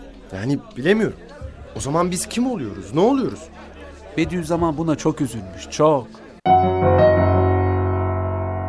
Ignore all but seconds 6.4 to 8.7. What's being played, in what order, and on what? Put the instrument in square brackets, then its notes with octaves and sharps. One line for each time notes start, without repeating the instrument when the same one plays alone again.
[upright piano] F#2 F#5
F#3
F#1
F#1 D#5
F#2
F#3